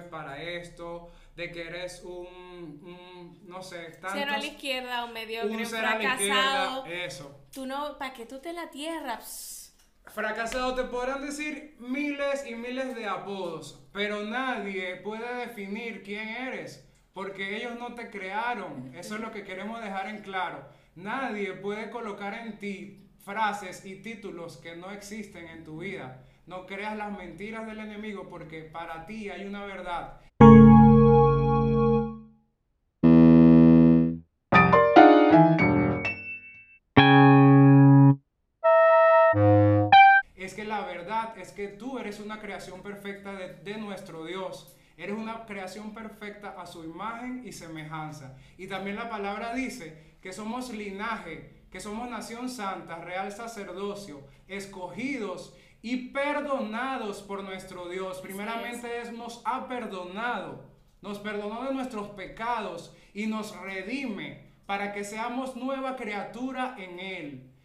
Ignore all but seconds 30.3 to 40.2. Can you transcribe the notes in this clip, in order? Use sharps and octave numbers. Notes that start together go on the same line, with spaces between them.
G#1 C#3 A3 A#4 G#5 C#6
E2
C2 F2 D#6 A6 D7
A#4 D5 C6
D4 D#4 F4 G#4 F5 F#5
D#3 E3 E5 G#5
E1 G2 C#7
E7
C#3 G5 G#5
E5 A#5
G#2
G5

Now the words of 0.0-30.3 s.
para esto, de que eres un, no sé, tantos, Cero a la izquierda, un medio un fracasado. eso. Tú no, ¿para qué tú te la tierra? Fracasado, te podrán decir miles y miles de apodos, pero nadie puede definir quién eres, porque ellos no te crearon. Eso es lo que queremos dejar en claro. Nadie puede colocar en ti frases y títulos que no existen en tu vida. No creas las mentiras del enemigo porque para ti hay una verdad.